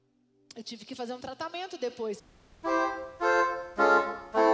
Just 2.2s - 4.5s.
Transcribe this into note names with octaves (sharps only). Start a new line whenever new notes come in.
E4 G4 C5
F4 A4 C5
G#3 C#4 F4 A4
A3 C4 E4 A4